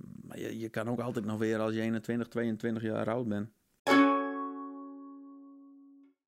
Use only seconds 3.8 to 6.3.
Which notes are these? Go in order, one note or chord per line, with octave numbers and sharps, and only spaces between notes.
C#4 F#4 A4 C#5 G#5